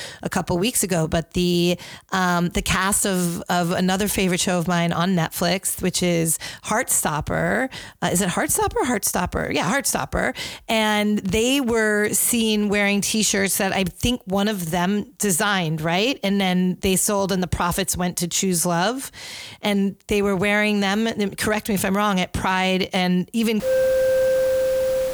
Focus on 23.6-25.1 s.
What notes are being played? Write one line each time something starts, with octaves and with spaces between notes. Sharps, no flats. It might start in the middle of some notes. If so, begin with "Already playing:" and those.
C5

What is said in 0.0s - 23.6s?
a couple weeks ago, but the um, the cast of of another favorite show of mine on Netflix, which is Heartstopper. Uh, is it Heartstopper? Heartstopper, yeah, Heartstopper. And they were seen wearing T-shirts that I think one of them designed, right? And then they sold, and the profits went to Choose Love, and they were wearing wearing them, correct me if I'm wrong, at Pride and even